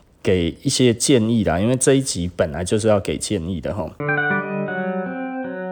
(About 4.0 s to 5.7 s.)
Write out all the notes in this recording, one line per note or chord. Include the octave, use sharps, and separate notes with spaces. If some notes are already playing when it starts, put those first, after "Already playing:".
Already playing: D3
G5
F#5
G3 D5
D#5
F#3 F#5
C4
F#3